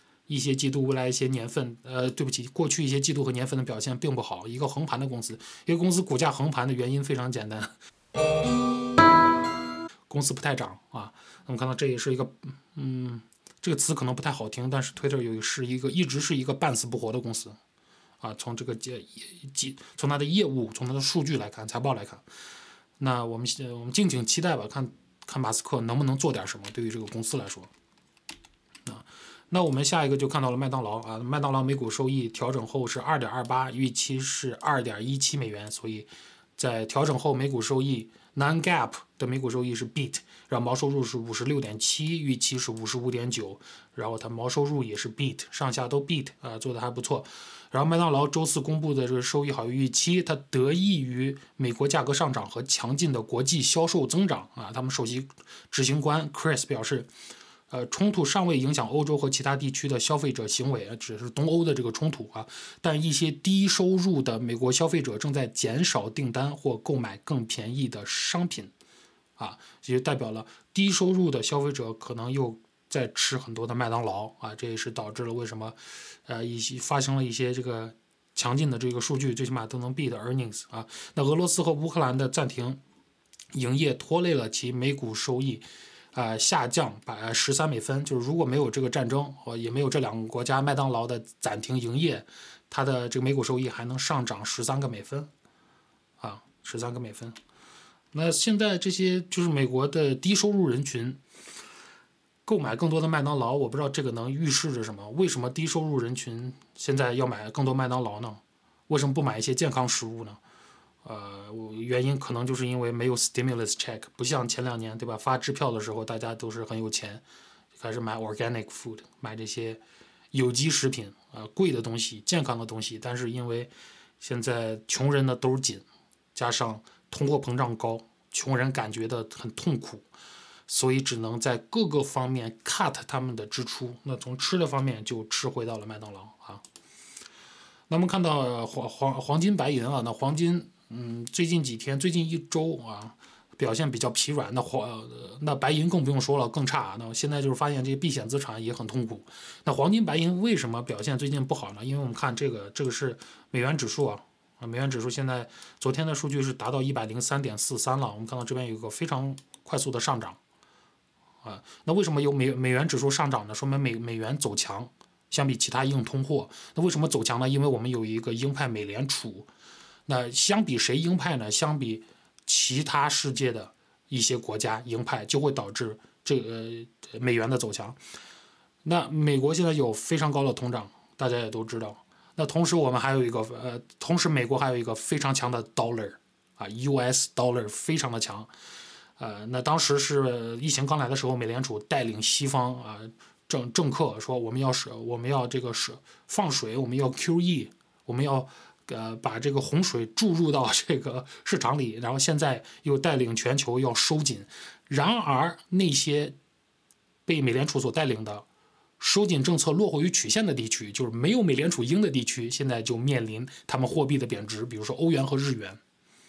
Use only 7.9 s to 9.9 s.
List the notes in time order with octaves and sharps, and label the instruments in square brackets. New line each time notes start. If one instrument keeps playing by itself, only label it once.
[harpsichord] C#2 D#3 D6
B3 G4
[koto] E4
[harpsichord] F5